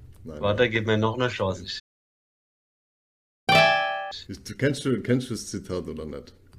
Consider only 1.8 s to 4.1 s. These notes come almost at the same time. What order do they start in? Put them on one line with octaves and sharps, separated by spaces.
G5 D5 E5 G#5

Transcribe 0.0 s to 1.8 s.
Nein, Warte, gib mir noch eine Chance.